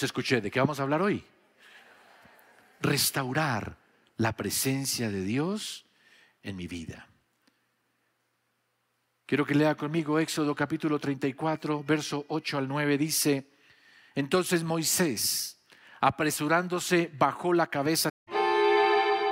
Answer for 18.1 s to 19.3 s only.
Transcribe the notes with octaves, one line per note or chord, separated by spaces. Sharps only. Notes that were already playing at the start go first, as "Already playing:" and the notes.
F4 G#4 A4 G5